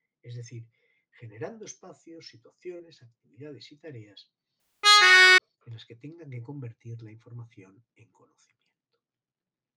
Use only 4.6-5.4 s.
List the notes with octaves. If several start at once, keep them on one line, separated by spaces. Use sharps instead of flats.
G#4
F#4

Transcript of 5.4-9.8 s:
en las que tengan que convertir la información en conocimiento,